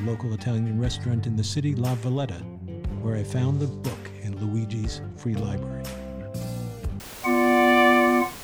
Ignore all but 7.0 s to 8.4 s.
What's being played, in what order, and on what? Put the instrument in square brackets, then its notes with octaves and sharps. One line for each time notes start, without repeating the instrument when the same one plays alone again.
[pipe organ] B3 F4 F#5 [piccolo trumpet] D5